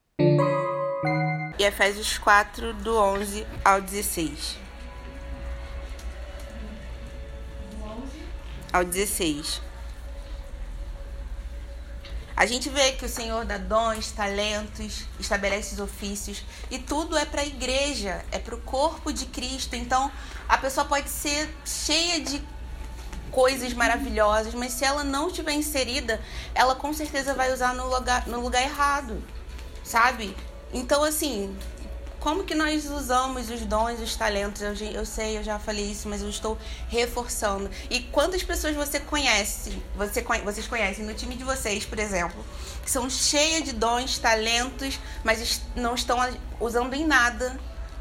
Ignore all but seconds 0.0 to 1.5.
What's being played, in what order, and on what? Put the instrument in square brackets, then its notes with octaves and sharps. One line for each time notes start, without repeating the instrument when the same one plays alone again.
[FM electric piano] D3 F3 D4
C#5 B5 C6 D#6
D#3 F#5 C7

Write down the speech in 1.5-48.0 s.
e Efésios 4, do 11 ao 16. Ao 16. A gente vê que o Senhor dá dons, talentos, estabelece os ofícios e tudo é para a igreja, é para o corpo de Cristo. Então a pessoa pode ser cheia de coisas maravilhosas, mas se ela não estiver inserida, ela com certeza vai usar no lugar, no lugar errado, sabe? Então assim, como que nós usamos os dons, os talentos? Eu, eu sei, eu já falei isso, mas eu estou reforçando. E quantas pessoas você conhece, você, vocês conhecem no time de vocês, por exemplo, que são cheias de dons, talentos, mas não estão usando em nada